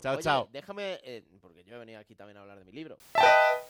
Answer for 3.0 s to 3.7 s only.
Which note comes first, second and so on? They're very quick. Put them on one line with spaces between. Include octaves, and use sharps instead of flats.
E5 A5 G5 B4 D#5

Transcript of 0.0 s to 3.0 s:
Chao, chao. Déjame, eh, porque yo he venido aquí también a hablar de mi libro.